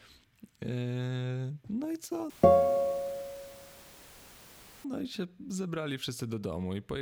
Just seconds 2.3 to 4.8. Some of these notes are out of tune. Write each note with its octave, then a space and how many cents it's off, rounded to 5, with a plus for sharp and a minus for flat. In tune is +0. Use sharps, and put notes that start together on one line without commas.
C#5 +0 F5 +0